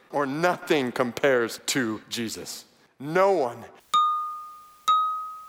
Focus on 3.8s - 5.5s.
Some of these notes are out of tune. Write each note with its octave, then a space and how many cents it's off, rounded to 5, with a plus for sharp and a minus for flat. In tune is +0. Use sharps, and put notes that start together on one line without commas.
D#6 -25
D#6 +20